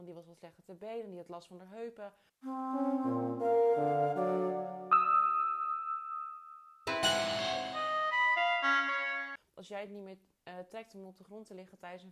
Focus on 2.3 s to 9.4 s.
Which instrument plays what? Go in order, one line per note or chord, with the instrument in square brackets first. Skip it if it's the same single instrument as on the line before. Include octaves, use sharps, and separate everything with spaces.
[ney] C4
[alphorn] C#4
A#2
[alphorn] A#4 [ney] F5
[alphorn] D3
[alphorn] F#3 [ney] D5
[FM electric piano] D#6 E6
[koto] C4 E4 B4
[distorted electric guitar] G#2 C3 [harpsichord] F#5 G#5
[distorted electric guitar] C5 C#5
[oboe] D#5
B5
F5
C#4
C#5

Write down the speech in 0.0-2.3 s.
die was wat slechter te benen, die had last van de heupen.